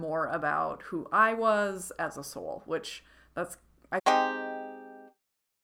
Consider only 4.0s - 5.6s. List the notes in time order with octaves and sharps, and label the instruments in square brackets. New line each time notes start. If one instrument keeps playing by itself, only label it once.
[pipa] G#3 C4 D#4 G4